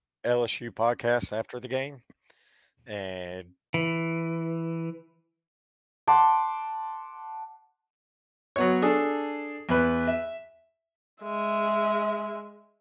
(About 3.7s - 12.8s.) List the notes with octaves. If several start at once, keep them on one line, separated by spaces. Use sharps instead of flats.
E3
F#5 A5 C6 D6
F#3 B3 C#5
D4 G#4 A4
E2 B4
E5
G#3 E5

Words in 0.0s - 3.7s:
LSU podcasts after the game and